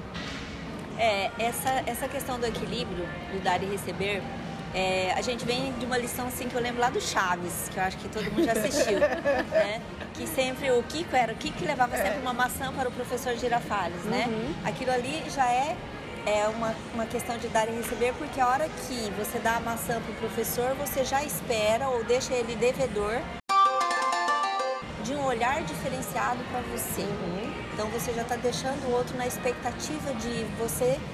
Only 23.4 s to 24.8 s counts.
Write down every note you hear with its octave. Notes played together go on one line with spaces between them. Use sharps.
G4 D6
C5
F4 C6
A5
C5
C6
F4 A5
D5
G4
C5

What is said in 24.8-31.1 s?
de um olhar diferenciado para você. Uhum. Então você já está deixando o outro na expectativa de você